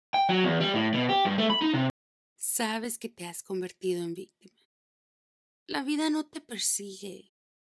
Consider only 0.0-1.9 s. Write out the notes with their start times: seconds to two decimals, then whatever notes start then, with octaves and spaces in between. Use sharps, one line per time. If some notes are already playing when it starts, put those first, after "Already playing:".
0.14 G5
0.29 F#3
0.44 E2
0.60 G3
0.75 A2
0.94 B2
1.10 G4
1.26 G2
1.39 A3
1.50 B5
1.62 D#4
1.74 C3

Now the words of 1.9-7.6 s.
sabes que te has convertido en víctima. La vida no te persigue.